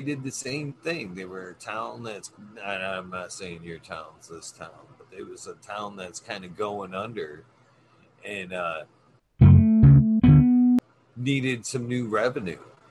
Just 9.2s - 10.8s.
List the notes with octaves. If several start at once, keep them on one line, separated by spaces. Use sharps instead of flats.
F#2 C#3 A3
D2 C#3
D2 D3 B3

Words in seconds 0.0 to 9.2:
did the same thing. They were a town that's. I'm not saying your town's this town, but it was a town that's kind of going under and uh,